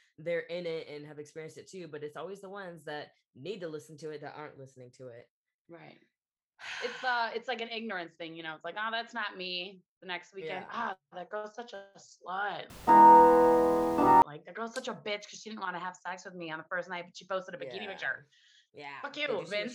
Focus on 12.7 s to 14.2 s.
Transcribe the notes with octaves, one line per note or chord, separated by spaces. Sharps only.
E3 G#3 B3 A#5
B2 G3 B3 D4 A5
A#5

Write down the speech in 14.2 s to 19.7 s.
Like that girl's such a bitch because she didn't want to have sex with me on the first night, but she posted a bikini yeah. picture. Yeah. Fuck you, Vince.